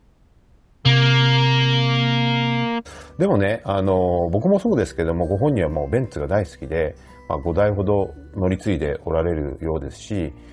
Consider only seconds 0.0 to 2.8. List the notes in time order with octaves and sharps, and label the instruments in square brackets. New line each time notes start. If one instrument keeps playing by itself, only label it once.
[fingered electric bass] C3 [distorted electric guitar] A#3